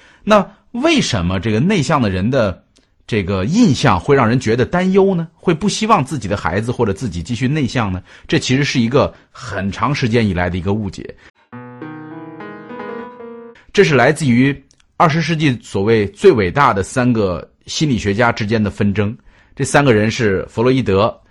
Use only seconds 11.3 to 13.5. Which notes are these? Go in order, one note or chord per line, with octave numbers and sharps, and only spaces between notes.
B2
D#3
E3
G#3
B3
G#3
A#3
B3
A#3